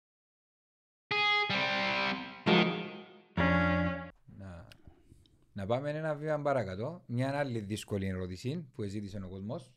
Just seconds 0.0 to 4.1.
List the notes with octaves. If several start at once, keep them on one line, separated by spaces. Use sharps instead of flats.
G#4
G3 C4
D#3 F3 F#3 G#3
F2 C#4 D4